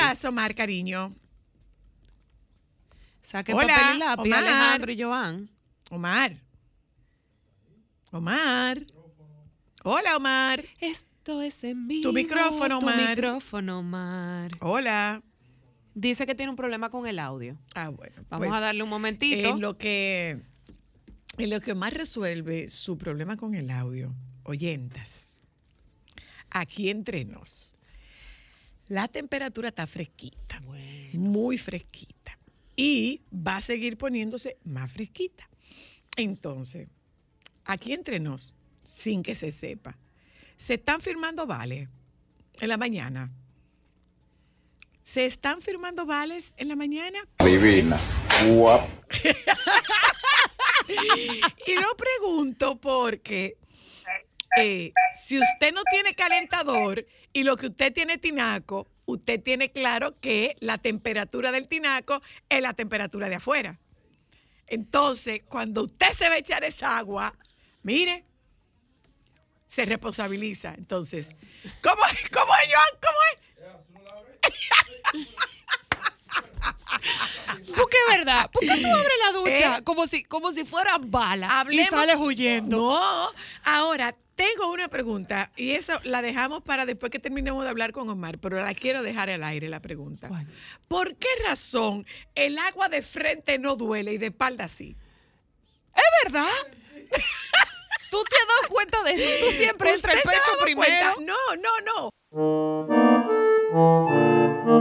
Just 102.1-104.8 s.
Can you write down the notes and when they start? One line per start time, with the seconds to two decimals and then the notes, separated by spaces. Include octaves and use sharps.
102.34 D#3
102.89 A#3 B3 D#4 D5
103.27 A4
103.71 E3
104.07 A#2 D3 A5
104.65 D#3 A#3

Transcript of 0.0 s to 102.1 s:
estás, Omar, cariño? Saquen Hola, papel y lápiz, Omar. Alejandro y Joan. Omar. Omar. Hola, Omar. Esto es en vivo. Tu micrófono, Tu Omar. micrófono, Omar. Hola. Dice que tiene un problema con el audio. Ah, bueno. Vamos pues, a darle un momentito. En lo que en lo que más resuelve su problema con el audio, oyentas, aquí entre nos, la temperatura está fresquita, muy fresquita, y va a seguir poniéndose más fresquita. Entonces, aquí entre nos, sin que se sepa, se están firmando vales en la mañana. ¿Se están firmando vales en la mañana? Divina. Guap. Y lo pregunto porque eh, si usted no tiene calentador y lo que usted tiene es tinaco, usted tiene claro que la temperatura del tinaco es la temperatura de afuera. Entonces, cuando usted se va a echar esa agua, mire, se responsabiliza. Entonces, ¿cómo es? ¿Cómo es, Joan? ¿Cómo es? Porque es verdad. ¿Por qué tú abres la ducha Eh. como si como si fuera bala Hablemos- y sales huyendo? No, ahora tengo una pregunta y eso la dejamos para después que terminemos de hablar con Omar, pero la quiero dejar al aire la pregunta. ¿Cuál? ¿Por qué razón el agua de frente no duele y de espalda sí? ¿Es verdad? ¿Tú te has dado cuenta de eso? Tú siempre ¿Usted entras el pecho primero. cuenta? No, no, no.